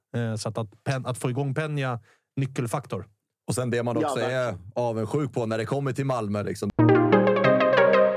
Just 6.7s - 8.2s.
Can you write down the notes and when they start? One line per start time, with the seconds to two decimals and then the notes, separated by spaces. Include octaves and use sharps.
6.79 A#2 D#4
6.89 G4
6.95 F4
7.12 G3 G#4 C5
7.27 C5
7.36 C#5
7.44 C3 C5 D#5
7.60 C5 D#5
7.73 C5
7.77 G3 A#4 C#5
7.93 C5 D#5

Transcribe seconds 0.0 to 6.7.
Eh, så att, att, att få igång Penja, nyckelfaktor. Och sen det man också ja, är avundsjuk på när det kommer till Malmö, liksom,